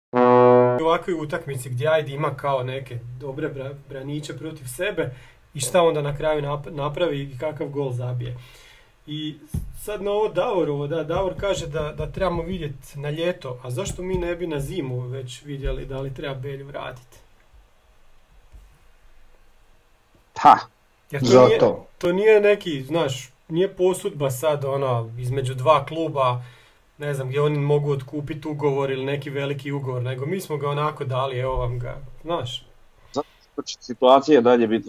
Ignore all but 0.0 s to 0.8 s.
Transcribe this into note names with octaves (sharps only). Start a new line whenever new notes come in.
B2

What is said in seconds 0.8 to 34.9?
u ovakvoj utakmici gdje ajde ima kao neke dobre bra- braniće protiv sebe i šta onda na kraju nap- napravi i kakav gol zabije. I sad na ovo Davorovo, da, Davor kaže da, da trebamo vidjeti na ljeto, a zašto mi ne bi na zimu već vidjeli da li treba Belju vratiti? Ha, Jer to nije, Zato. to nije neki, znaš, nije posudba sad ono između dva kluba, ne znam, gdje oni mogu otkupiti ugovor ili neki veliki ugovor, nego mi smo ga onako dali, evo vam ga, znaš. Će situacija dalje biti